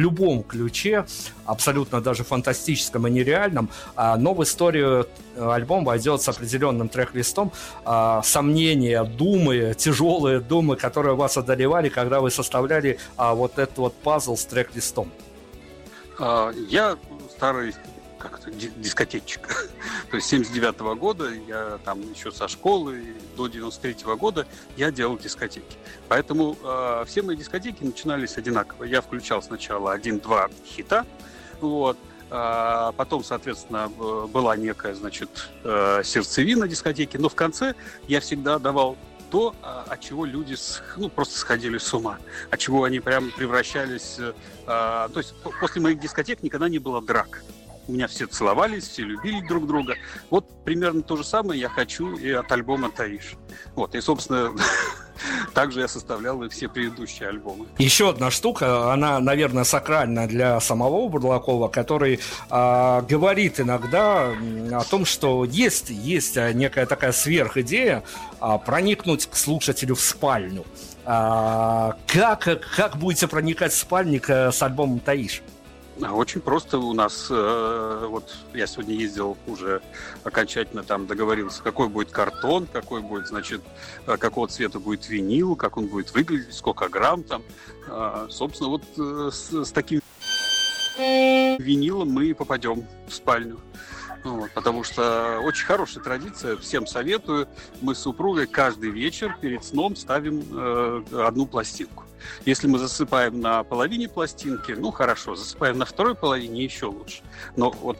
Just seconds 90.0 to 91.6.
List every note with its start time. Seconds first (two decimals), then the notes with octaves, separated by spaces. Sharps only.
90.24 G6
90.97 C4